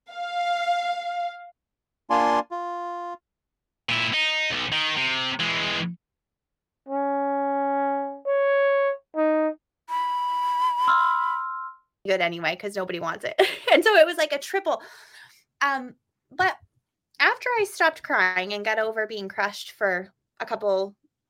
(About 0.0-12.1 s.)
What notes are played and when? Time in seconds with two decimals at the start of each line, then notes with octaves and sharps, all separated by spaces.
0.13 F5
2.10 A#3 D4 F4 D5 G#5 C6
2.51 F4
3.89 A#2 E4
4.14 D#4
4.51 B1
4.72 D#3
4.97 C3
5.40 E3 G#3
6.89 C#4
8.27 C#5
9.16 D#4
9.90 B5
10.87 C6 E6 F6